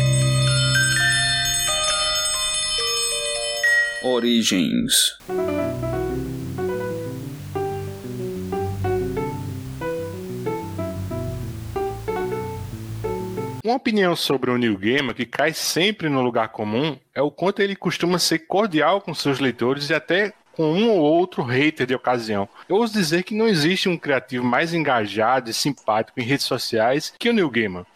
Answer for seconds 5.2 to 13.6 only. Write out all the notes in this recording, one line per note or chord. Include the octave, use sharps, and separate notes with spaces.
F#3 F#4
E4
F#2 D4
B2 E4
B1
E4
E3 F#4
C3
E3
F#2
F#3 F#4
B4
A2
B4
E3
C3
D3
G2
D3 G4
G2
G3
B2
F#3
F#2
G2 G4
G1
F#3 F#4
C3
D3 A4
G2
C3
C2
E3 B4
G2
F#3
B2
E3 A4
G2
F#2 E4
G1
B2 E4
E2
A2
A1
A2 G4
A1
F#3 A4
F#4
B2
A4
F#2
G1
A2
A1
F#3 A4
A2
C3 A4